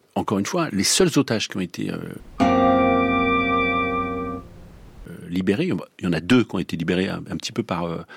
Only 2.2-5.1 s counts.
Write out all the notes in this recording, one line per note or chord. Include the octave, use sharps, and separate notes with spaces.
F#2 F3 A#3 C4 G4 F5 G5 D6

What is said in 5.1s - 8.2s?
libérés, il y en a deux qui ont été libérés un, petit peu par, euh,